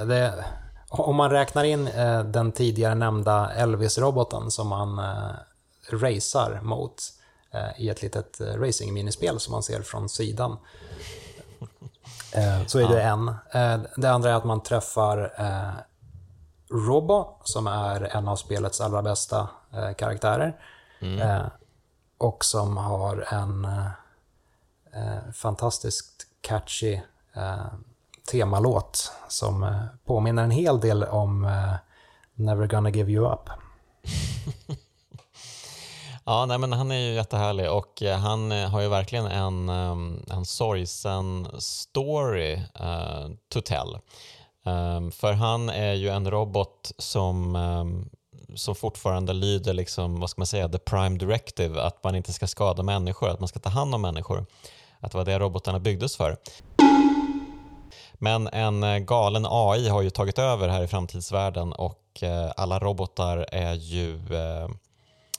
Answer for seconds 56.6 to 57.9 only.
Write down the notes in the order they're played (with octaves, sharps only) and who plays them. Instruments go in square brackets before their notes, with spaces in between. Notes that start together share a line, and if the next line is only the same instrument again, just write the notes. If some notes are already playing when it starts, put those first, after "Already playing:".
[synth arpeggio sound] C#4 D4